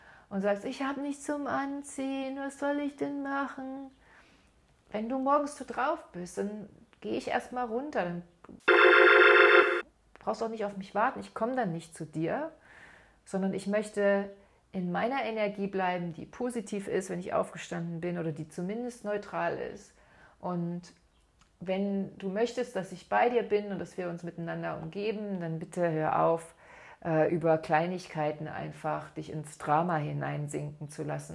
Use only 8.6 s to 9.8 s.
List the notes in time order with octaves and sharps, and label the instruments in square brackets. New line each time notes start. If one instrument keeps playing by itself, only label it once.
[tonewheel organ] F4 F#4 G#4 A#4 C5 A5